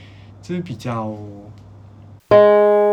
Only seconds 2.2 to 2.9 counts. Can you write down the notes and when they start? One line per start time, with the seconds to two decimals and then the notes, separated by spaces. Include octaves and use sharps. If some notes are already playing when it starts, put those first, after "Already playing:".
2.31 G#3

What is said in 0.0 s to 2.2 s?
就是比较。